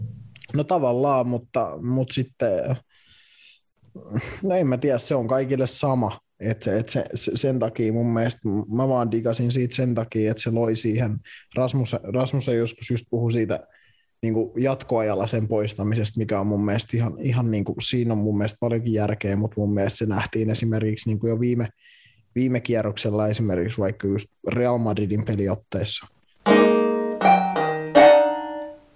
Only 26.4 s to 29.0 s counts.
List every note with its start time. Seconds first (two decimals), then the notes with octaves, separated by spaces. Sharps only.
26.46 G#3 A#3 D#4
27.21 F#3 G5
27.56 D#3
27.95 D4 D#4 F5 F#5 A5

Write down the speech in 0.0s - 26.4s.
No tavallaan, mutta, mutta sitten, no en mä tiedä, se on kaikille sama. Et, et se, se, sen takia mun mielestä, mä vaan digasin siitä sen takia, että se loi siihen, Rasmus, Rasmus joskus just puhui siitä niin kuin jatkoajalla sen poistamisesta, mikä on mun mielestä ihan, ihan niin kuin, siinä on mun mielestä paljonkin järkeä, mutta mun mielestä se nähtiin esimerkiksi niin kuin jo viime, viime kierroksella esimerkiksi vaikka just Real Madridin peliotteessa,